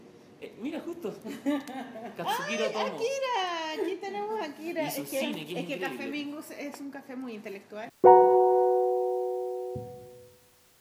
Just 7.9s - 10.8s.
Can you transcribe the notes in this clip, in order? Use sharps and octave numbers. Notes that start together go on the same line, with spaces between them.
F#4 B4 F#5 A#5